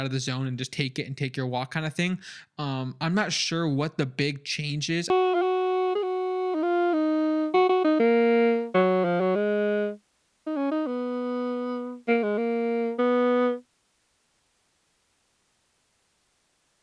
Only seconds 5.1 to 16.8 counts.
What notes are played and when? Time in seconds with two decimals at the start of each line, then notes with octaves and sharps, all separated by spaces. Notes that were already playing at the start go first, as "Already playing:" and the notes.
Already playing: F#4
5.34 F4
5.42 F#4
5.95 G#4
6.03 F#4
6.55 D#4
6.63 F4
6.93 D#4
7.54 F#4
7.69 F#4
7.84 D#4
7.99 A#3
8.75 F#3
9.05 F3
9.20 F#3
9.35 G#3
10.47 D#4
10.56 C#4
10.71 D#4
10.87 B3
12.08 A#3
12.23 G#3
12.38 A#3
12.99 B3